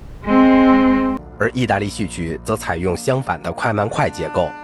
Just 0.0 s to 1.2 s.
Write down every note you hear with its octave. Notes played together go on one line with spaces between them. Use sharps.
G#3 C4